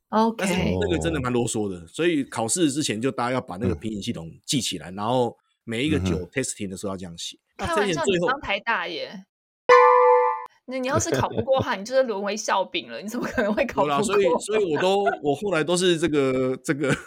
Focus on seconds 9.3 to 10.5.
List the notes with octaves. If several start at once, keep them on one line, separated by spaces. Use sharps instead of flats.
B4 A5 B5 C6 D6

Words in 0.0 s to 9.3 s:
OK，那个真的蛮啰嗦的，所以考试之前就大家要把那个品饮系统记起来，然后。每一个酒 tasting 的时候要这样写。开玩笑，你上台大爷？